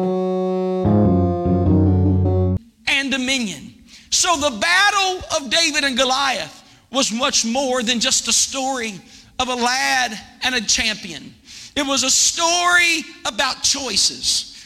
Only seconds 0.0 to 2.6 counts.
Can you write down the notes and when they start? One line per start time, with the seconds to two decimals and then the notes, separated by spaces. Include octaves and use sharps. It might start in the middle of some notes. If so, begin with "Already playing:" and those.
Already playing: F#3
0.85 G#2 F3
1.05 F#2
1.45 F#2
1.65 F#2 D#3
1.86 D3
2.05 D3
2.25 F#3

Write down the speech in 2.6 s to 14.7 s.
and dominion. So the battle of David and Goliath was much more than just a story of a lad and a champion. It was a story about choices.